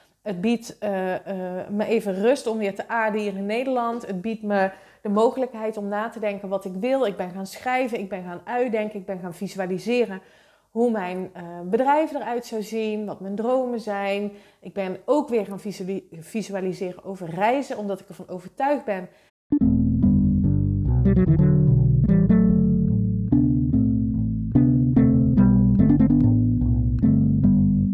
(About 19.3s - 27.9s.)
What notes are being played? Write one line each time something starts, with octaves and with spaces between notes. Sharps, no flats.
D4
E1 E2 B2 A3 C4
F#1 E2 D3 G3 B3
G1 G2 D3
C2 B2
G3
F#3
E1 D2 D3 E3
D3 F#3
B1 B2
A3
A1 A2 E3 G3
F#3 A3
F#1 F#2 D3
A1 A2
D2 C3 B3 D4
B1 A2 A3 C4
A1 A2
D2 C3 B3 D4
E1 D2 C3 A3 C4
B1 B2 G3 B3
G1 F#2 D3 A3 C4
B3 D4
A3 C4
B3 D4
A1 A2
B1 A2
G1 G2 D3 A3 C4
G1 F#2 D3 G3 B3